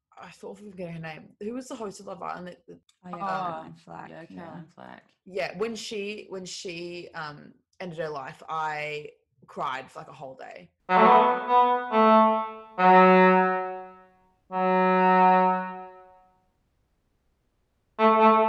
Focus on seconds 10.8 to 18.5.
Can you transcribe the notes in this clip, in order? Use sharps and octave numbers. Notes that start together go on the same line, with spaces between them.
F#3
A3
B3
B3
A3
F#3
F#3
A3
A3